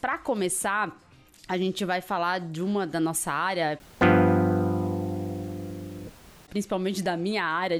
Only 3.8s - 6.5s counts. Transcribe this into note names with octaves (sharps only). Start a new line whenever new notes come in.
G2 F3 B3